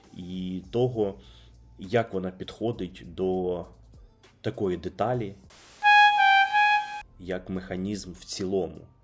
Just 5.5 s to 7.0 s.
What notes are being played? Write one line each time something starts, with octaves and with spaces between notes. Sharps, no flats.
G#5
G5
G#5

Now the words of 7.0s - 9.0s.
як механізм в цілому.